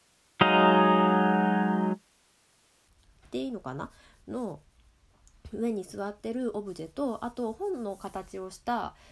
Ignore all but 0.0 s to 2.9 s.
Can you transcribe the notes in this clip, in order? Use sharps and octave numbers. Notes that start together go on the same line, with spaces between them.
F#3 G#3 D#4 D#5 F5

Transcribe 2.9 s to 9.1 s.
ていいのかな？の上に座ってるオブジェとあと本の形をした、